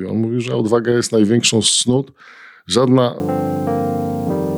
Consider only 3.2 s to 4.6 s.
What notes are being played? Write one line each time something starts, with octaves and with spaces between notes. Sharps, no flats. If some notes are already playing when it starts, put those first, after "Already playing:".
Already playing: G2 D3 F3
C4
A#3
F2 D#3 G3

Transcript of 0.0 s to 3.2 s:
On mówi, że odwaga jest największą z cnót. Żadna